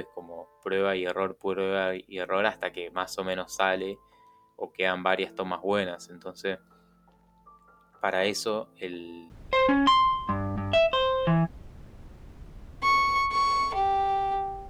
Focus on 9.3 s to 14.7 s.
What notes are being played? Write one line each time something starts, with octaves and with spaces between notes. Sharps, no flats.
C5
C#4
C6
G2
G2
E5
C5
E3
C#6
C#6
G4